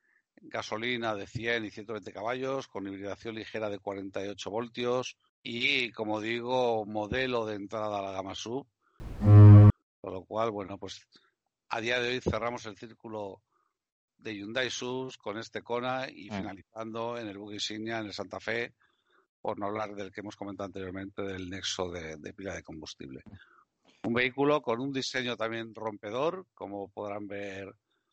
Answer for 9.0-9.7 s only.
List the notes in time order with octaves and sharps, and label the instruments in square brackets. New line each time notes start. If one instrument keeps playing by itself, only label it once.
[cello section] G#2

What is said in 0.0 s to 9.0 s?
gasolina de 100 y 120 caballos, con hibridación ligera de 48 voltios y, como digo, modelo de entrada a la gama sub,